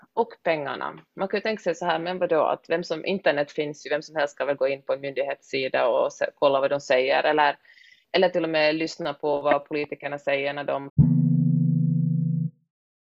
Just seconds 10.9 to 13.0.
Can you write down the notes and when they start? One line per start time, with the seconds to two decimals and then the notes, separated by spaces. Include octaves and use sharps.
10.98 C#3 E3 A#3 B3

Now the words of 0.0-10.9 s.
och pengarna. Man kan ju tänka sig så här, men vadå, att vem som, internet finns ju, vem som helst ska väl gå in på en myndighetssida och kolla vad de säger, eller, eller till och med lyssna på vad politikerna säger när de